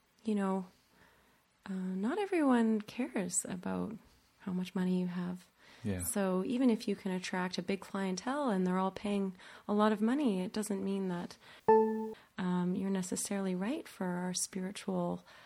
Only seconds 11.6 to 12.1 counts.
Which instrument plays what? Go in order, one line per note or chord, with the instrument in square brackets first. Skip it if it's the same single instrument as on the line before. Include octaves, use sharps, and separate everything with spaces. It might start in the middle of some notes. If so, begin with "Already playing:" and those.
[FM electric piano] A3 A4 A5